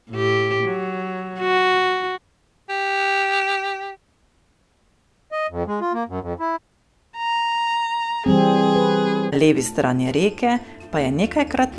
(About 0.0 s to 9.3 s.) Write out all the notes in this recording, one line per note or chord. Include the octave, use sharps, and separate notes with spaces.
A2 G4
F#3
F#4
G4
D#5
F2
G#3
F4
A#3
F#2
F2
E4
A#5
E3 G3 C4 G#4
B4